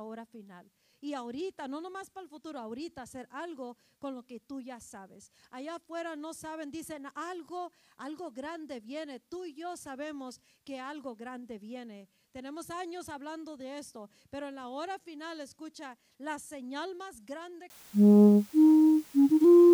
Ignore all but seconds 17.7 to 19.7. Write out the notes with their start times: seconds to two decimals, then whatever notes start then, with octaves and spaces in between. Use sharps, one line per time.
17.94 G#3
18.54 D#4
19.15 C#4
19.30 D#4
19.41 D#4
19.44 F4